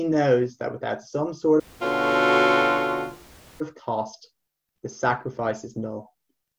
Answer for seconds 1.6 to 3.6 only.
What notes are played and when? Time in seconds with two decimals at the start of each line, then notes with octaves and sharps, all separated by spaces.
1.82 B2 D3 C#4 F4 F#4 A4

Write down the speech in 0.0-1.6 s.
knows that without some sort